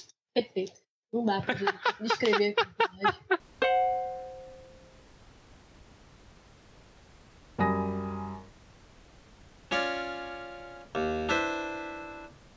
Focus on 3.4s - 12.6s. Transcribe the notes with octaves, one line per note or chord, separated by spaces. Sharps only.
C5 F#5
F#2 G3 G#5 B5 D#6 A#6
C#4 F4 C#5 D5
D#2
D4 E4 B4 C5